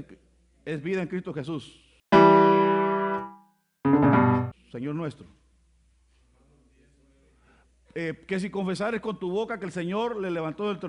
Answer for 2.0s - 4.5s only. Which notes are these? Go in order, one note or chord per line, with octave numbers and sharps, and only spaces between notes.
E3 G3
C#3
D3
A#2 C#3
G2 B2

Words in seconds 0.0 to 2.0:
es es vida en Cristo Jesús,